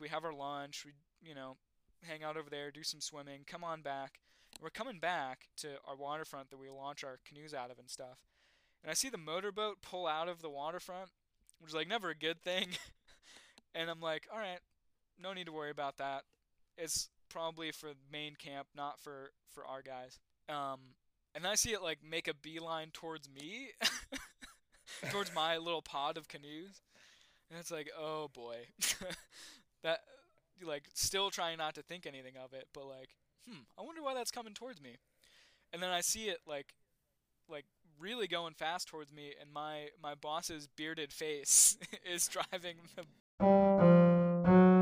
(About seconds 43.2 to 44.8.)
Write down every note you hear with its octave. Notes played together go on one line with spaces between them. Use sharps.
G3
F3
F#3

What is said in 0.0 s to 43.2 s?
We have our lunch. We, you know, hang out over there, do some swimming, come on back. And we're coming back to our waterfront that we launch our canoes out of and stuff. And I see the motorboat pull out of the waterfront, which is like never a good thing. and I'm like, all right, no need to worry about that. It's probably for main camp, not for for our guys. Um, and I see it like make a beeline towards me, towards my little pod of canoes, and it's like, oh boy, that like still trying not to think anything of it, but like, hmm, I wonder why that's coming towards me. And then I see it like, like really going fast towards me, and my my boss's bearded face is driving the,